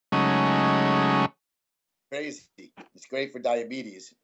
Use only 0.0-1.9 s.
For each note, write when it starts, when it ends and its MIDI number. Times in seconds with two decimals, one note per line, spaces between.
0.12 1.26 49
0.12 1.26 54
0.12 1.26 56
0.12 1.26 57
0.12 1.26 61
0.12 1.26 63